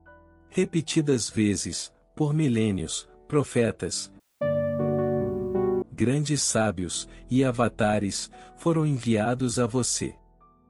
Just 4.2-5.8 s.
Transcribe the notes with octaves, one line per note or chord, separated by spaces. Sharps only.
G2 D3 A#3 D5
G2 D3 A#3 F#4
F#4
C#2 B2 G3
B2 G3 F#4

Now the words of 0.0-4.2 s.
Repetidas vezes, por milênios, profetas,